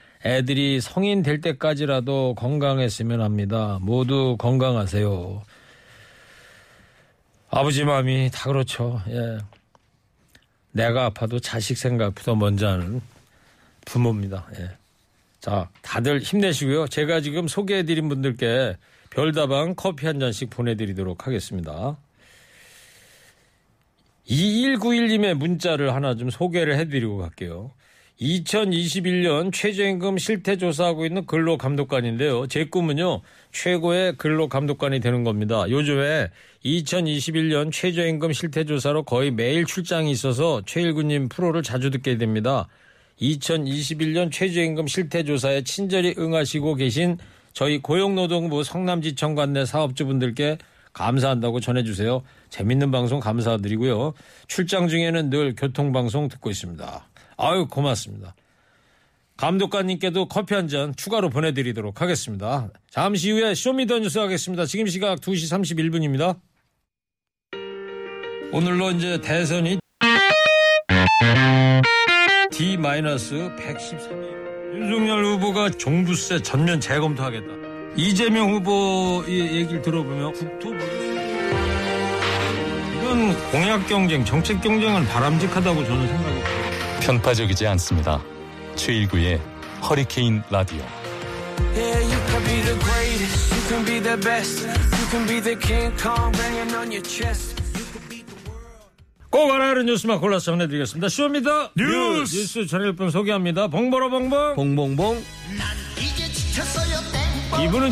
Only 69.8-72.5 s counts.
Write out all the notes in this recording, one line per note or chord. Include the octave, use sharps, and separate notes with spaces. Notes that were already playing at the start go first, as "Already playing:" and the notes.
A#3
G4
D#5
D#5
F#2
A5
A#2
C3
A#4
F4
G4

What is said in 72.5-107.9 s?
D-113일. 윤석열 후보가 종부세 전면 재검토하겠다. 이재명 후보의 얘기를 들어보면 국토부 이건 공약 경쟁, 정책 경쟁은 바람직하다고 저는 생각해요. 편파적이지 않습니다. 최일구의 허리케인 라디오. 꼭 알아야 하는 뉴스만 골라서 전해드리겠습니다. Show me the 뉴스. 뉴스 전해줄 분 소개합니다. 봉보라 봉봉. 봉봉봉 이분은